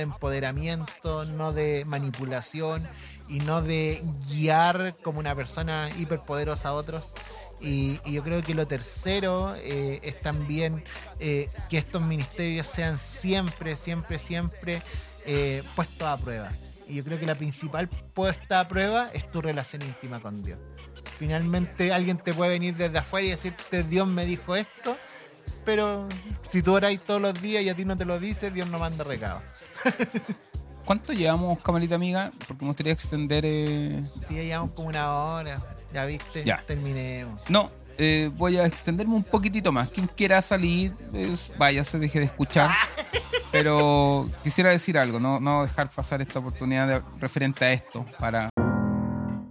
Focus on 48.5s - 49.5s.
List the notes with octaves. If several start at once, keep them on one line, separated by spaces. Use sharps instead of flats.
E1 G#2 A#4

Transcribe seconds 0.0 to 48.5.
empoderamiento, no de manipulación y no de guiar como una persona hiperpoderosa a otros. Y, y yo creo que lo tercero eh, es también eh, que estos ministerios sean siempre, siempre, siempre puestos a prueba. Y yo creo que la principal puesta a prueba es tu relación íntima con Dios. Finalmente alguien te puede venir desde afuera y decirte Dios me dijo esto, pero si tú oráis todos los días y a ti no te lo dice, Dios no manda recado. ¿Cuánto llevamos, camarita amiga? Porque me gustaría extender. eh, ya llevamos como una hora, ya viste, Ya. terminemos. No, eh, voy a extenderme un poquitito más. Quien quiera salir, es, vaya, se deje de escuchar. Pero quisiera decir algo, no, no dejar pasar esta oportunidad de- referente a esto para